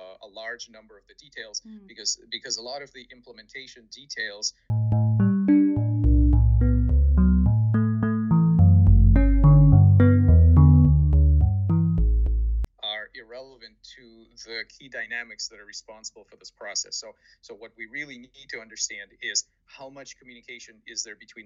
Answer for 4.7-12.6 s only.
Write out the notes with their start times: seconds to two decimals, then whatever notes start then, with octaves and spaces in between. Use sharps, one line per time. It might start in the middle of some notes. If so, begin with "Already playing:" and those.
Already playing: A2
4.92 A2
5.20 G3
5.48 D4
5.76 A2
6.04 B1
6.33 A2
6.61 B3
6.89 C#2
7.18 F#3
7.46 A2
7.74 A3
8.03 A3
8.31 E3
8.59 F#2
8.87 G1
9.16 C#4
9.44 D3
9.72 G2
10.00 B3
10.28 E2
10.57 D3
10.85 D2
11.13 D2
11.41 G2
11.70 E3
11.98 A1
12.26 A1